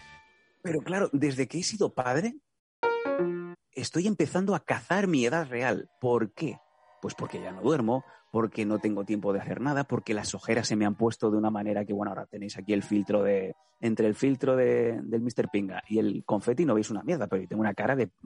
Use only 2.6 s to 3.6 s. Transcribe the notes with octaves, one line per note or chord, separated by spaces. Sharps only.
A#4
C#4
F3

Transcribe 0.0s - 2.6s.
Pero claro, desde que he sido padre,